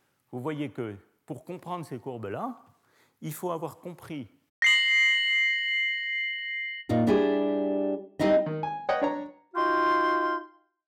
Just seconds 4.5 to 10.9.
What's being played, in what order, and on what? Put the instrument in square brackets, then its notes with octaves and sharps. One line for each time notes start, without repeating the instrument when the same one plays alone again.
[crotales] A#6 C7 F#7
[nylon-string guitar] A#2 D#4 F4
G3 D4 E4 G4 G#4
G3 C4 D#4 E4 D#5
[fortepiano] D#3
G#5
B4 C#5 D#5 F#5 G5
D4 C#5 A#5
[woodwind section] D#4 F4 F#4 F5 G5 C6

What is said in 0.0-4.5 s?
vous voyez que pour comprendre ces courbes-là, il faut avoir compris